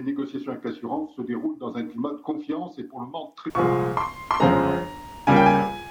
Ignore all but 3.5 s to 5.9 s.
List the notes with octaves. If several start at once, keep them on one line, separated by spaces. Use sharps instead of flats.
C2 A#2 F3 G#3 C#6
C6
C6
G1 F2 C#3 F3 G#3 A#5
C#2 C#3 G3 A#3 G#5
G5
G#5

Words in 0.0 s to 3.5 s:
négociations avec l'assurance se déroulent dans un climat de confiance et pour le moment très